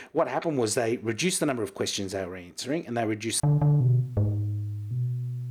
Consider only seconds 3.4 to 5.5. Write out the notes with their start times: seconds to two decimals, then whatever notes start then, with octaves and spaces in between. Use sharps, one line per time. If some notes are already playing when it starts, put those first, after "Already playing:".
3.43 D3
3.62 D3
3.80 B2
4.17 G#2
4.91 B2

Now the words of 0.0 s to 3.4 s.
what happened was they reduced the number of questions they were answering, and they reduced